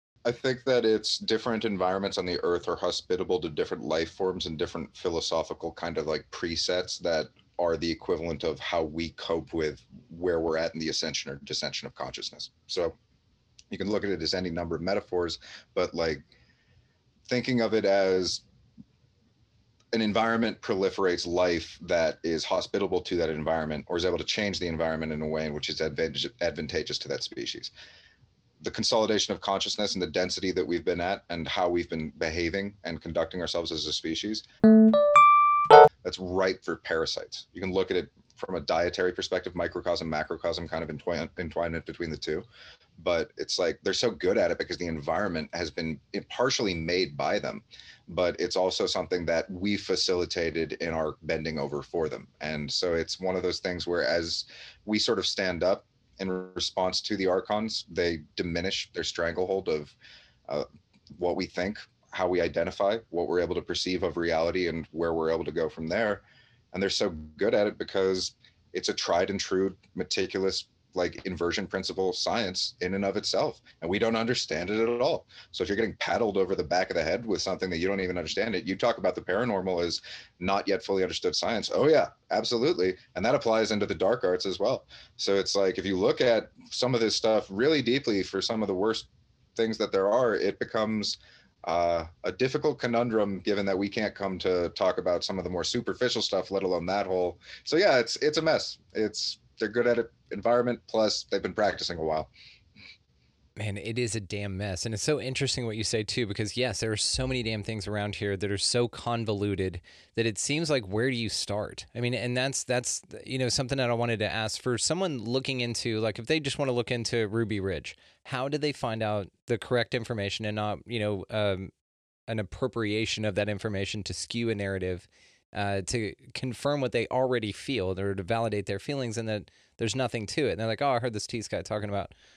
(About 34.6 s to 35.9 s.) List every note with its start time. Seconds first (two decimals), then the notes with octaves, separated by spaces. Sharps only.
34.64 A3
34.94 D5
35.16 D6
35.71 A4 A#4 C#5 D#5 F#5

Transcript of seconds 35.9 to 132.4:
that's ripe for parasites. You can look at it from a dietary perspective microcosm macrocosm kind of entwine, entwine it between the two. But it's like they're so good at it because the environment has been partially made by them. But it's also something that we facilitated in our bending over for them. And so it's one of those things where as we sort of stand up in response to the archons they diminish their stranglehold of uh, what we think how we identify what we're able to perceive of reality and where we're able to go from there. And they're so good at it because it's a tried and true meticulous like inversion principle science in and of itself and we don't understand it at all. So if you're getting paddled over the back of the head with something that you don't even understand it you talk about the paranormal as not yet fully understood science. Oh yeah absolutely. And that applies into the dark arts as well. So it's like if you look at some of this stuff really deeply for some of the worst things that there are it becomes uh, a difficult conundrum given that we can't come to talk about some of the more superficial stuff let alone that whole. So yeah it's it's a mess. It's they're good at it environment plus they've been practicing a while. Man it is a damn mess. And it's so interesting what you say too because yes there are so many damn things around here that are so convoluted that it seems like where do you start? I mean and that's that's you know something that i wanted to ask for someone looking into like if they just want to look into ruby ridge how do they find out the correct information and not you know um, an appropriation of that information to skew a narrative uh, to confirm what they already feel or to validate their feelings and that there's nothing to it. And they're like, oh, I heard this Tease guy talking about